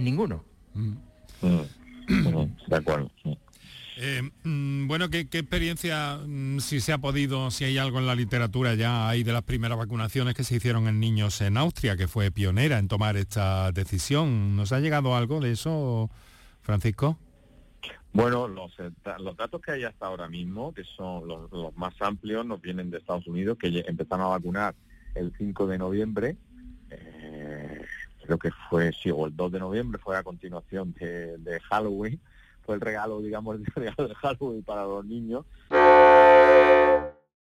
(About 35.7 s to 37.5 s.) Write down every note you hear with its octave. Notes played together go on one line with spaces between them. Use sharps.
D2 C5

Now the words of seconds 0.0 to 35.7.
ninguno. Mm. De acuerdo. Eh, mm, bueno, ¿qué, experiencia, mm, si se ha podido, si hay algo en la literatura ya hay de las primeras vacunaciones que se hicieron en niños en Austria, que fue pionera en tomar esta decisión? ¿Nos ha llegado algo de eso, Francisco? Bueno, los, eh, los datos que hay hasta ahora mismo, que son los, más amplios, nos vienen de Estados Unidos, que empezaron a vacunar el 5 de noviembre, eh, creo que fue, sí, o el 2 de noviembre, fue a continuación de, Halloween, fue el regalo, digamos, el regalo de Halloween para los niños.